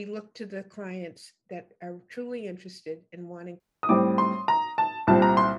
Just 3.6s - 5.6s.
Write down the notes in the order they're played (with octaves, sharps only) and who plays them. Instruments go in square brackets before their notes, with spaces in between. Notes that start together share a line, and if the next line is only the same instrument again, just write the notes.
[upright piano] D#6
A2 G3 C4 D6
C6
A#5
A5
C2 A#2 G3 C4 A5
A#5
C6